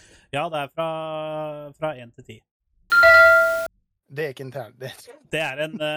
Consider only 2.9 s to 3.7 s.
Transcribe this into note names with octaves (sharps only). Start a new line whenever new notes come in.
F6
E5
F6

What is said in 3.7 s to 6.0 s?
Det er ikke en terning. Det, er en